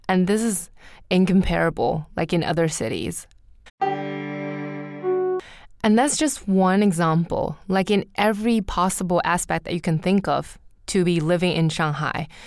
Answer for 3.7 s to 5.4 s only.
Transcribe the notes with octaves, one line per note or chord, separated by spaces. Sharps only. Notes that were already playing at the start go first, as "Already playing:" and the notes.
D3 G3 G4
F#4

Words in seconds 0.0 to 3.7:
And this is incomparable, like in other cities.